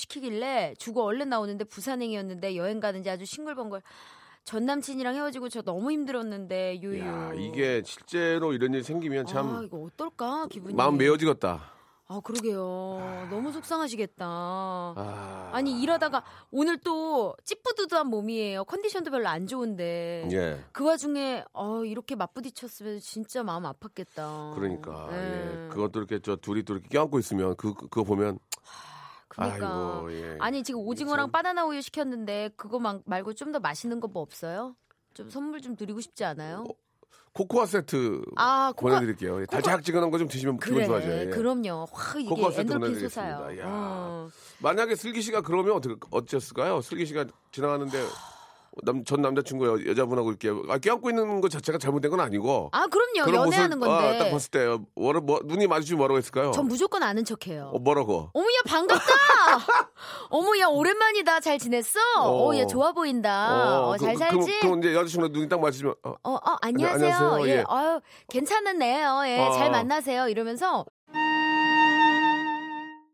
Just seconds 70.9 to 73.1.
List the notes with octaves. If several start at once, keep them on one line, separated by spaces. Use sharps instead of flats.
D#4 A#5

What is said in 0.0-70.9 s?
시키길래 주고 얼른 나오는데 부산행이었는데 여행 가는지 아주 싱글벙글. 전 남친이랑 헤어지고 저 너무 힘들었는데 유유. 야 이게 실제로 이런 일이 생기면 참 아, 이거 어떨까 기분이. 마음 메어지겠다. 아 그러게요. 너무 속상하시겠다. 아. 아니 일하다가 오늘 또 찌뿌드드한 몸이에요. 컨디션도 별로 안 좋은데. 예. 그 와중에 어, 이렇게 맞부딪혔으면 진짜 마음 아팠겠다. 그러니까 네. 예. 그것도 이렇게 저 둘이 또 이렇게 껴안고 있으면 그 그- 그거 보면 그러니까. 아이고 예. 아니 지금 오징어랑 참. 바나나 우유 시켰는데 그거 막- 말고 좀더 맛있는 거뭐 없어요? 좀 선물 좀 드리고 싶지 않아요? 코코아 세트 아, 코코아- 보내드릴게요. 예, 달짝지근한 거좀 드시면 기분 그래, 좋아져요. 예. 그럼요. 확 이게 코코아 세트 보내드리겠습니다. 야. 어. 만약에 슬기 씨가 그러면 어떻게 어땠을까요? 슬기 씨가 지나가는데 남, 전 남자친구 여, 여자분하고 이렇게 아, 껴안고 있는 것 자체가 잘못된 건 아니고 아 그럼요. 연애하는 모습 아, 건데. 딱 봤을 때 뭐라, 뭐, 눈이 마주치면 뭐라고 했을까요? 전 무조건 아는 척해요. 어, 뭐라고? 어머야 반갑다. 어머야 오랜만이다. 잘 지냈어? 어. 어, 얘 좋아 보인다. 어, 그, 잘 그, 살지? 그, 그 이제 여자친구랑 눈이 딱 마주치면 어, 어, 어, 안녕하세요. 네, 안녕하세요. 예, 예. 아유, 괜찮은 애예요. 예, 아. 잘 만나세요. 이러면서,